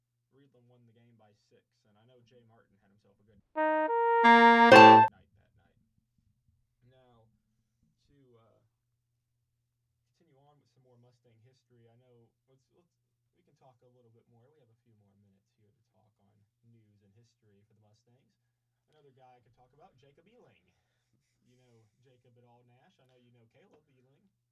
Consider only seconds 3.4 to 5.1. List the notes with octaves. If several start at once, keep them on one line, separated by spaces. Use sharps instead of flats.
D#4
A#4
A#3
A2 G4 C5 A5